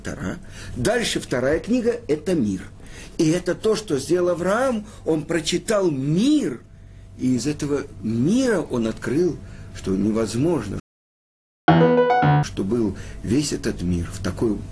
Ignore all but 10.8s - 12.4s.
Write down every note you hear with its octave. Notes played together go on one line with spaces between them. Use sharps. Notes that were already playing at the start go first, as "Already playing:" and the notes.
E2
B3
B4
F#5
D2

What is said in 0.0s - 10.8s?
Тора. Дальше вторая книга, это мир. И это то, что сделал Авраам, он прочитал мир– и из этого мира он открыл, что невозможно,